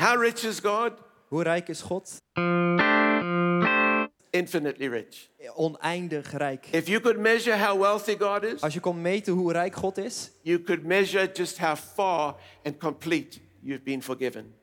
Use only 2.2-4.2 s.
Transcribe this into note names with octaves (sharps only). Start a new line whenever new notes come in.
F3
A3 D4 G4 C5
F3
A3 D4 G4 C5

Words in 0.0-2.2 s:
How rich is God? Hoe rijk is God?